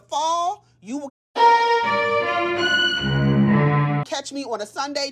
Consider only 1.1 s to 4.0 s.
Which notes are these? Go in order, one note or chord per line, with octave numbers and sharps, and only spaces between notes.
A#4
D5
F4
F#6
C#2
D3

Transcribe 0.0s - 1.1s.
fall, you will